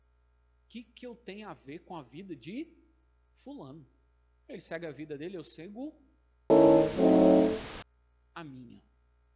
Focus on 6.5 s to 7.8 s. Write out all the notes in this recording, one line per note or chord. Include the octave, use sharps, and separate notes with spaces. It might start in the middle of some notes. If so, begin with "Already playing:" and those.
Already playing: D#3 A3 C#4 E4 A4
A2 F#3 A3 C4 D#4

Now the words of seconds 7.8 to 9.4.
a minha.